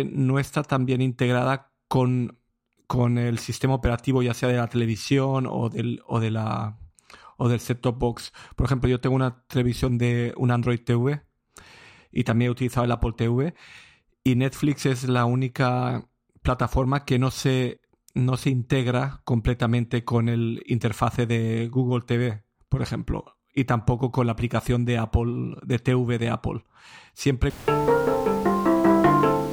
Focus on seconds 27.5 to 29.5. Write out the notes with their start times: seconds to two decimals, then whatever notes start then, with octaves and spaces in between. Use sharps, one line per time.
27.68 D3 A4
27.88 C4 A#4
28.07 C4 A4
28.26 G3 A4
28.46 G3 F4
28.65 C4 E4
28.84 G3 E4
29.04 D3 F4
29.23 C4 A4